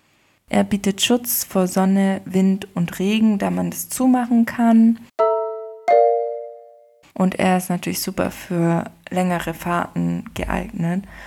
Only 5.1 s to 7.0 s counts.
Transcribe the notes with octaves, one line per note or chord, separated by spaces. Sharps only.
A4 E5 A#5 E6
A#4 D5 F5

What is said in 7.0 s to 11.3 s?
Und er ist natürlich super für längere Fahrten geeignet.